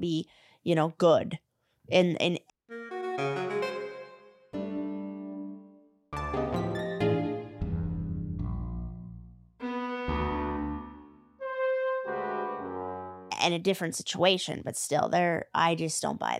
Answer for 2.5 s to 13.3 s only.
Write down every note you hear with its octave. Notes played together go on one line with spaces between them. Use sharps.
A#3
F#4
F#4
C#3
F#3
G#3
C5
G3 A3 D4
D2 A5 D6
C#3 B3 G4 D#5
A2 F3 B6
A6 A#6
A2 E3 D4 F4 G#4
F1 E2 G2
A#1
B3
D2
C5
D2 G#3 F#4 G4 B4
F#2